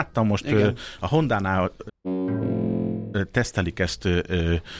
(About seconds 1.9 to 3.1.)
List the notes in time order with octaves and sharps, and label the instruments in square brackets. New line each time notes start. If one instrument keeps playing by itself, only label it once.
[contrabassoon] F#2
[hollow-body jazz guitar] A2 G3
[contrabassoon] F1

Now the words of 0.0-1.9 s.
láttam most, ö, a Honda-nál